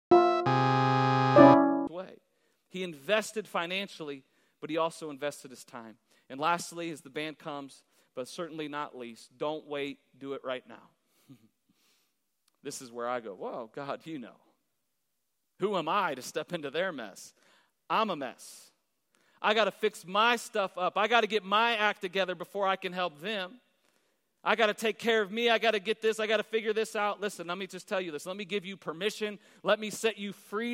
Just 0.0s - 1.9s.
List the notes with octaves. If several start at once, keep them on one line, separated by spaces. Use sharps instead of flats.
F4 E5
C3 G#4
C#4 E4 D5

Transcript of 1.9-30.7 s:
way. He invested financially, but he also invested his time. And lastly, as the band comes, but certainly not least, don't wait, do it right now. this is where I go, Whoa, God, you know. Who am I to step into their mess? I'm a mess. I got to fix my stuff up. I got to get my act together before I can help them. I got to take care of me. I got to get this. I got to figure this out. Listen, let me just tell you this. Let me give you permission. Let me set you free